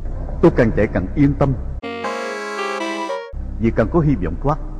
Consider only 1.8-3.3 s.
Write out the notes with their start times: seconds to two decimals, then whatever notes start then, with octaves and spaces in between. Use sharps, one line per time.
1.83 F#2 A#3
2.04 G#3 C#4 E4 G#4 C5
2.58 G4
2.80 G3 E4 B5
3.09 A#4 C#5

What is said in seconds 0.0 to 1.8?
Tôi càng chạy càng yên tâm,